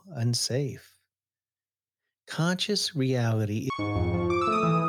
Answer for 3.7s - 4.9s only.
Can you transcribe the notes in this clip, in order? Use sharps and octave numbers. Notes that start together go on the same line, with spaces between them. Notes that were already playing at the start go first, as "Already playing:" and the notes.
Already playing: C#6
G#2
F2
F3
F3 D6
E6
A3 D#6
E3